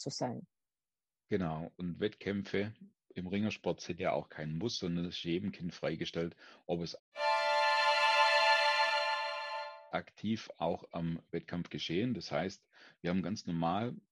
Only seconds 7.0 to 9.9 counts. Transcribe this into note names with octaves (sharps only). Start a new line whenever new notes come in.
D5 E5 A5 C6 F6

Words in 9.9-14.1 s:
aktiv auch am Wettkampf geschehen. Das heißt, wir haben ganz normal,